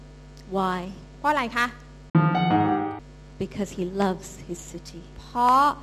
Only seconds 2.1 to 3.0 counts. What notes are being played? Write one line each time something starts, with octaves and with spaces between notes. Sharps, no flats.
F3
F#5
G#2
G4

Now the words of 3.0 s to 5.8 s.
Because he loves his city. เพราะ